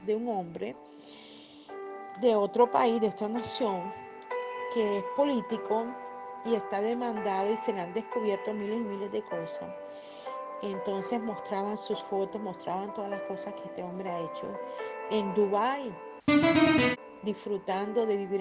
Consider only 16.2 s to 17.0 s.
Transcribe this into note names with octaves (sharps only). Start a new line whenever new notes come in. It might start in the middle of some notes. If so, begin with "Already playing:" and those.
D4
E4
D#4
D#4
B3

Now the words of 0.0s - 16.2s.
de un hombre de otro país, de otra nación, que es político y está demandado y se le han descubierto miles y miles de cosas. Entonces mostraban sus fotos, mostraban todas las cosas que este hombre ha hecho en Dubái,